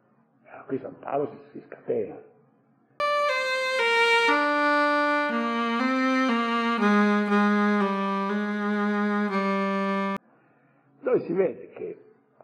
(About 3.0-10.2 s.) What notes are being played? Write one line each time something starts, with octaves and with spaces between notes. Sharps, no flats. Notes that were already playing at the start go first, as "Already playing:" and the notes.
Already playing: D5
C5
A#4
D4
A#3
C4
A#3
G#3
G#3
G3
G#3
G3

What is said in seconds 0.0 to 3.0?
Allora, qui San Paolo si, si scatena.